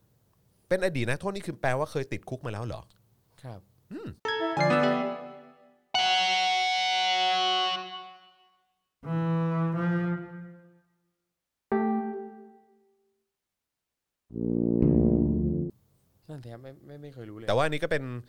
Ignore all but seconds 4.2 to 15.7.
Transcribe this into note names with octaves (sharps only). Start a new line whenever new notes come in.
A4 A#5 G#6
E4
D3 F3 D5 G#5 C7
B3 D#6 E6
G4 E5
C#5 F#5
E3
F3
A3 G4
A#1
D2
F2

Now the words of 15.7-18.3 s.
นั่นแท้ไม่ไม่ไม่เคยรู้เลย แต่ว่าอันนี้ก็เป็น